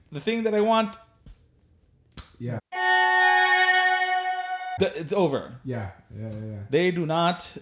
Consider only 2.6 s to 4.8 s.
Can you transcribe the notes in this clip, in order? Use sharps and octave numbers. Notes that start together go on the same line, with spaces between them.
F#4 A5
G#5
F#5
F#5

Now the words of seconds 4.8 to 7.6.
th- It's over. yeah. Yeah. Yeah. Yeah. They do not.